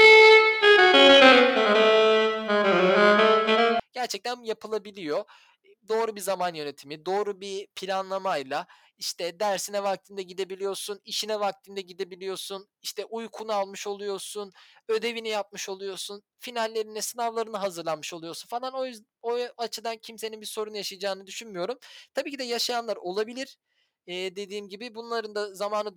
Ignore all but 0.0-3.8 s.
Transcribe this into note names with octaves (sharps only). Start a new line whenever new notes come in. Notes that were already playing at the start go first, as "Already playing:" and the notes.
Already playing: A4
G#4
F#4
C#4
C#4
C4
B3
A3
G#3
A3
G#3
G3
F3
F#3
G3
G#3
A3
A3
A#3